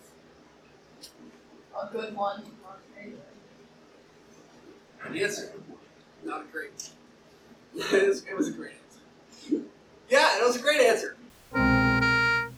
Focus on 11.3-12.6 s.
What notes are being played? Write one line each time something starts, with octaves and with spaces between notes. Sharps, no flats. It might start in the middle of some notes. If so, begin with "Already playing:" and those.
C2 B2 G#3 C4 A#4
A#4